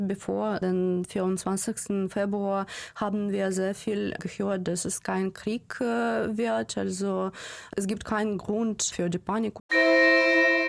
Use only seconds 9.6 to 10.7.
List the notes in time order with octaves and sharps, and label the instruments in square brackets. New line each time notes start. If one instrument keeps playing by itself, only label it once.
[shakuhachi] E4 [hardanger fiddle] C5 [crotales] A#6 D7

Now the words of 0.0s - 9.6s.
bevor den 24. Februar haben wir sehr viel gehört, dass es kein Krieg äh, wird. Also es gibt keinen Grund für die Panik